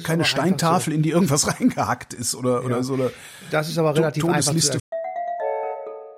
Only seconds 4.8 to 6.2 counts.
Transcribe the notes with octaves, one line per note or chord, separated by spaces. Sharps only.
E5
F#5
F5
F5
A4 C#5 D#5 F#5 A5
A#4
A4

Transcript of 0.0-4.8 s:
keine Steintafel, so. in die irgendwas reingehackt ist oder ja. oder so oder Das ist aber relativ Todesliste